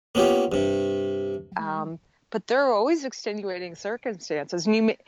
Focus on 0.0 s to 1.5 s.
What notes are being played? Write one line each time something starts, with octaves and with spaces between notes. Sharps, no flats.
A#3 B3 C#4 F4 G4
G2 C3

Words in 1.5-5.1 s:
Um but there are always extenuating circumstances. And you